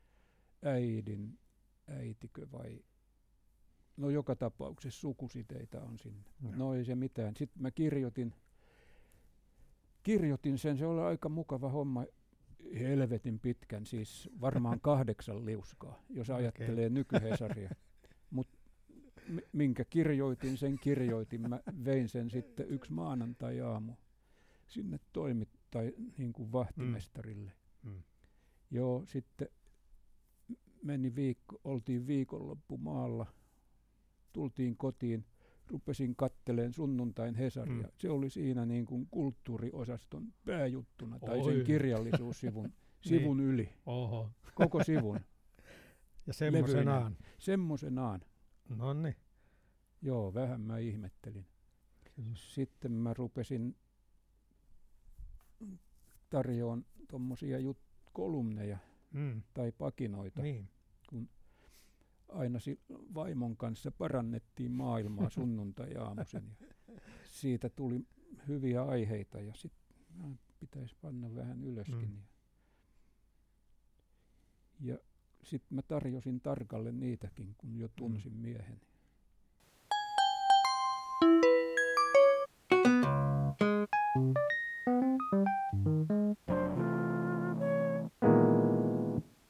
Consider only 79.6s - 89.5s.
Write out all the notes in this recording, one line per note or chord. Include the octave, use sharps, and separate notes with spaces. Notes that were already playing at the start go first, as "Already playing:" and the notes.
G#5
G5
G5
C6
E4
B4
G#6
D6
C#5
F#4
B3
C#2
G#3
G#5
C3
D5
A#6
B3
C4
D#6
G3
G5
G2
D#3
G#3
F1 F#3 D4 C5
C3 E3 A3 F4
C#5
A#2 D#3 E3 G#3 A#3 B3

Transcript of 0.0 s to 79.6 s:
äidin, äitikö vai, no joka tapauksessa sukusiteitä on sinne. No, no ei se mitään. Sitten mä kirjoitin, kirjoitin sen, se oli aika mukava homma helvetin pitkän, siis varmaan kahdeksan liuskaa, jos ajattelee okay. nykyhesaria. Mutta minkä kirjoitin, sen kirjoitin. Mä vein sen sitten yksi maanantai-aamu sinne toimittai niin kuin vahtimestarille. Mm. Mm. Joo, sitten meni viikko, oltiin viikonloppu maalla, tultiin kotiin, rupesin katteleen sunnuntain Hesaria. Mm. Se oli siinä niin kuin kulttuuriosaston pääjuttuna tai Oi. sen kirjallisuussivun sivun niin. yli. Oho. Koko sivun. ja semmoisenaan. Semmoisenaan. Nonni. Joo, vähän mä ihmettelin. Kyllä. Sitten mä rupesin tarjoon tuommoisia jut- kolumneja mm. tai pakinoita, niin. Aina vaimon kanssa parannettiin maailmaa sunnuntai-aamuisen. Ja siitä tuli hyviä aiheita ja sitten pitäisi panna vähän ylöskin. Mm. Ja sitten mä tarjosin tarkalle niitäkin, kun jo tunsin mm. miehen.